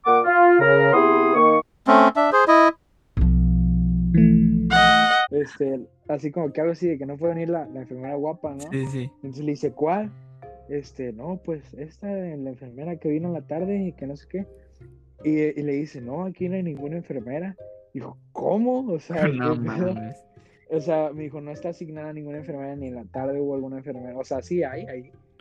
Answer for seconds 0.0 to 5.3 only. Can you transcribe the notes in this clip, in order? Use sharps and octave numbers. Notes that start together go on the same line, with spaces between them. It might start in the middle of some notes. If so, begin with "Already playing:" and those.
A#2 A#3 F#5 D6
F4
C#3 A#4
C3 B3 E4 G#4 C6 D#6
D#3 A#3 C#6
A3 C4 C#4
D4 E5
G#4 C5
E4 D#5
B1 F3
E3 A3
D#5 F#5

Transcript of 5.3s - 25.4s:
Este, así como que algo así de que no puede venir la, la enfermera guapa, ¿no? Sí, sí. Entonces le dice, ¿cuál? Este, no, pues esta, la enfermera que vino en la tarde y que no sé qué. Y, y le dice, no, aquí no hay ninguna enfermera. Dijo, ¿cómo? O sea, No mames. O sea, me dijo, no está asignada ninguna enfermera ni en la tarde hubo alguna enfermera. O sea, sí hay ahí.